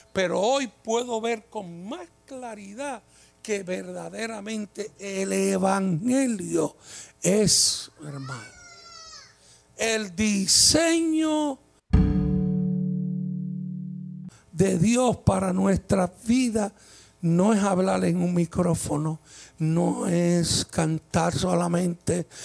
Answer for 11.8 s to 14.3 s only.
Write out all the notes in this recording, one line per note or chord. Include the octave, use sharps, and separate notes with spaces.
D3 F#3